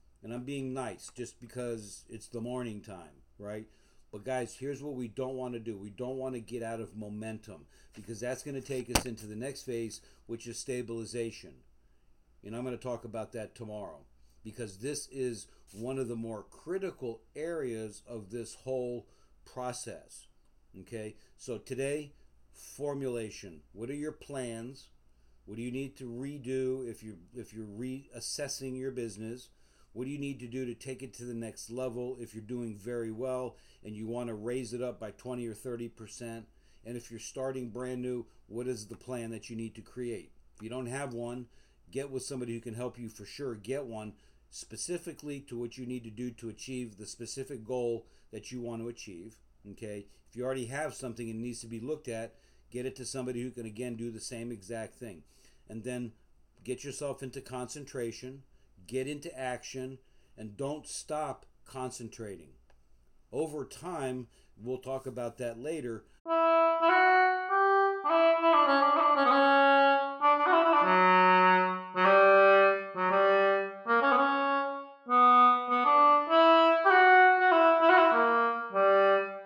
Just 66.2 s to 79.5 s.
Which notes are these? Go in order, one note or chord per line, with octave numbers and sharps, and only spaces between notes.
E4
E4
F#4
G4
D4
E4
E4
D4
C#4
D4
E4
D4
C#4
B3
C#4
D4
D4
F#4
E4
E4
D4
F#3
F#3
G3
F#3
G3
A#3
C#4
B3
C#4
B3
B3
D4
E4
G4
F#4
F#4
E4
E4
F#4
E4
A#3
G3